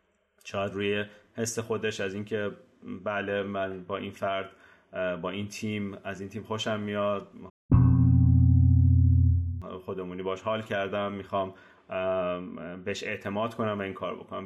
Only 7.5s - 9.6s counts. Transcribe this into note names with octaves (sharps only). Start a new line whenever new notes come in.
F2 B2 C4